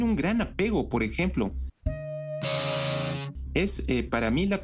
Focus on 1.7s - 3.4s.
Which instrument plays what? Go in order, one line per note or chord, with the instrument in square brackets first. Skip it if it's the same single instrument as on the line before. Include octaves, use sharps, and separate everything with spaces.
[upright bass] D3 [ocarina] D#5
[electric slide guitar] E2 C#5 [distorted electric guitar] C#3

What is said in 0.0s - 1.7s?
un gran apego, por ejemplo,